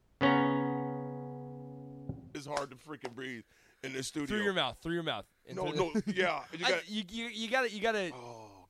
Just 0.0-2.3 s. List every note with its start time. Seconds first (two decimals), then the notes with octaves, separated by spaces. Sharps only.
0.21 C#3 B3 C#4 C#5 A#5